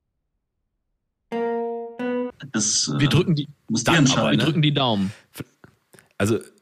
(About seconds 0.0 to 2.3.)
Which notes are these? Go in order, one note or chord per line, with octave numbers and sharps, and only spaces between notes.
A#3
B3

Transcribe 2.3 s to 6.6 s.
Das, wir drücken die, muss dann, aber, wir drücken die Daumen. Also